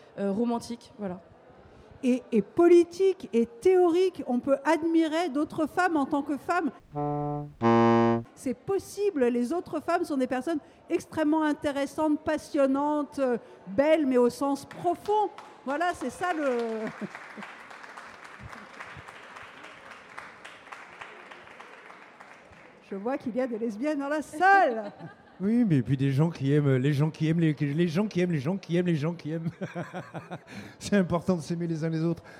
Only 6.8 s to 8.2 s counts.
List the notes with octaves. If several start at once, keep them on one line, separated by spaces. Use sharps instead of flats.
D3
A#2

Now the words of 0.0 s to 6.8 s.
euh, romantiques. Voilà. Et, et, politique et théorique. On peut admirer d'autres femmes en tant que femmes.